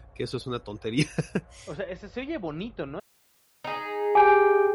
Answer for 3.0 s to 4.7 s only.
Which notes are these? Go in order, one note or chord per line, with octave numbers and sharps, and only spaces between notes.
D#4 G#4
G4 G5 G#5